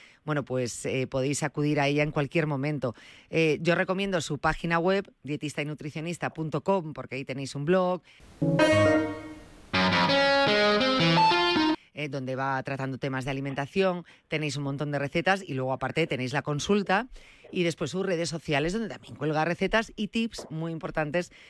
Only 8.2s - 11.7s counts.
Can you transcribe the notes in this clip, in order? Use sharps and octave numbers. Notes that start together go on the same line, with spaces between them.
D3 E3 C#4
D#4 F4 C5 G6
G#2 C#6
D4 A#4 F5
F#2
F2
C#4
G#3
C4
E3
A5
F4
D#4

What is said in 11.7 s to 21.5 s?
eh, donde va tratando temas de alimentación, tenéis un montón de recetas y luego aparte tenéis la consulta y después sus redes sociales donde también cuelga recetas y tips muy importantes